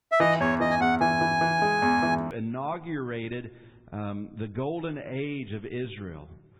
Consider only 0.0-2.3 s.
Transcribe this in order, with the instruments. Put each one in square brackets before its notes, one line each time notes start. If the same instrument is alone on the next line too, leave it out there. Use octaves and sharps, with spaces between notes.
[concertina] E5
[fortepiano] E3 [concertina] D#5
[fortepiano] E2 [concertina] C#5
[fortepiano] E3 [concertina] D#5
[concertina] G#5
[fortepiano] E2 [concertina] F#5
[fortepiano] E3 [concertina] G#5
[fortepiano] E3
E3
G#3
E2
E3